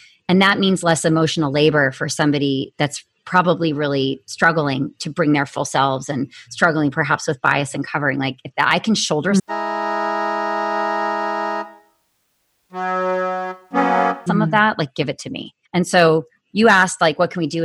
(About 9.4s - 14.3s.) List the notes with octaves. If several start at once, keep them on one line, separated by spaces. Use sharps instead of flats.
G#3 E4 A#5
F#3
F#3 A#3 B3 C#4